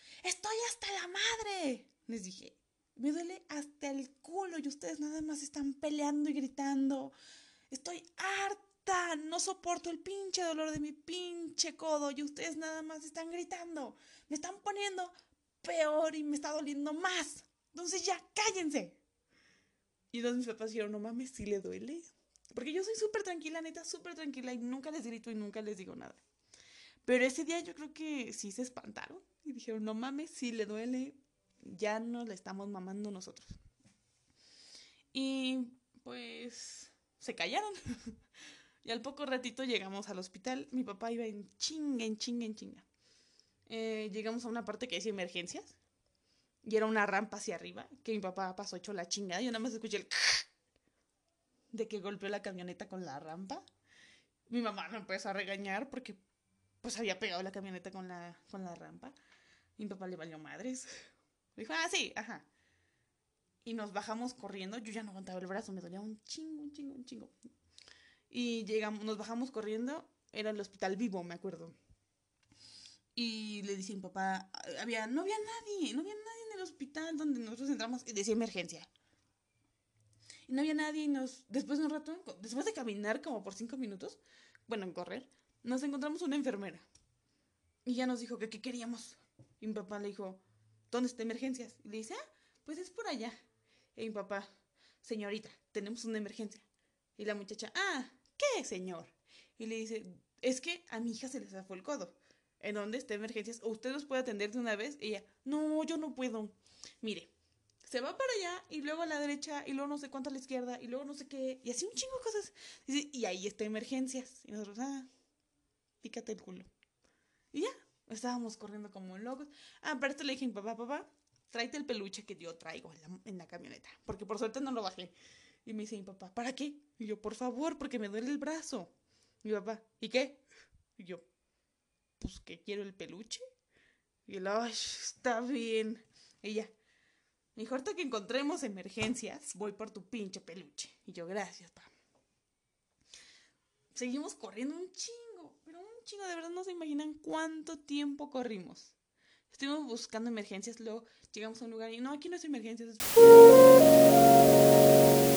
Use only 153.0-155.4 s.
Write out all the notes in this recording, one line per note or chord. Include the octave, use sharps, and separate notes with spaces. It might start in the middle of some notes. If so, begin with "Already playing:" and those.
C#2 C#3 F#3 A#3 A#4
C5
D#5
F5
D#5